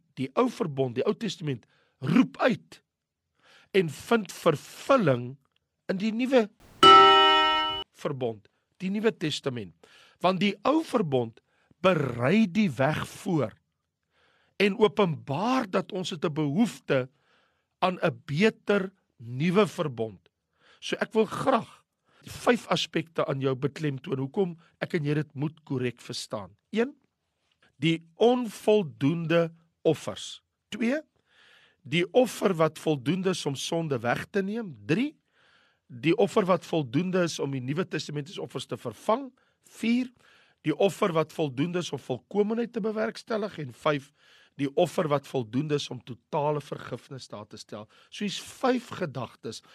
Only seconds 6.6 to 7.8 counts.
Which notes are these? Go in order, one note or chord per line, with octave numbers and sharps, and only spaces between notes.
D#4 G4 E6 F#7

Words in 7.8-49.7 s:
verbond, die Nuwe Testament. Want die ou verbond berei die weg voor en openbaar dat ons het 'n behoefte aan 'n beter nuwe verbond. So ek wil graag vyf aspekte aan jou beklemtoon hoekom ek en jy dit moet korrek verstaan. 1. Die onvoldoende offers. 2. Die offer wat voldoende is om sonde weg te neem. 3. Die offer wat voldoende is om die Nuwe Testamentiese offers te vervang. 4. Die offer wat voldoende is om volkomeenheid te bewerkstellig en die offer wat voldoende is om totale vergifnis daar te stel. So hier's vyf gedagtes